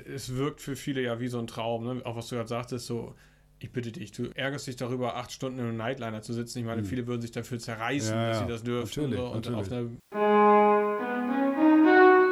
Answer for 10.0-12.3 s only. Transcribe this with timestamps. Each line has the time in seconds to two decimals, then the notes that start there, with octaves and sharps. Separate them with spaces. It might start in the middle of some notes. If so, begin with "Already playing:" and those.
10.13 G#3
10.99 B3
11.28 C#4
11.56 D#4
11.85 F#4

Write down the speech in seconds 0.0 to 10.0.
es wirkt für viele ja wie so ein Traum, ne? auch was du gerade sagtest, so ich bitte dich, du ärgerst dich darüber, acht Stunden in einem Nightliner zu sitzen. Ich meine, hm. viele würden sich dafür zerreißen, ja, dass sie das dürfen und, so, und auf einer